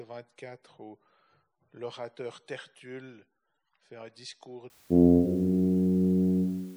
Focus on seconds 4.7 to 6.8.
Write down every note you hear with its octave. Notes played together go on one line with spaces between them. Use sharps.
F2
F#2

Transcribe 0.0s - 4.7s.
24 où l'orateur Tertulle fait un discours